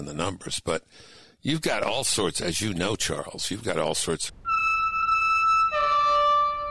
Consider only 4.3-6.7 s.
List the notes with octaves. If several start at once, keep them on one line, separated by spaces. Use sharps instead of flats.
E6
E6
D5